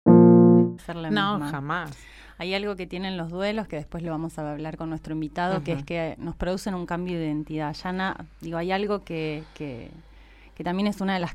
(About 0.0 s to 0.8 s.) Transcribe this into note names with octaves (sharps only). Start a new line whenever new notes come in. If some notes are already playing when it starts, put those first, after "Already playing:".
A#2 F3